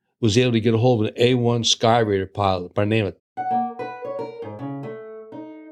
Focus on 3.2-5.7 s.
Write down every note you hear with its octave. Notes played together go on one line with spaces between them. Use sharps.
F#5
A#3
B4
C#5
A#4
G#2
C#3
A3
D#4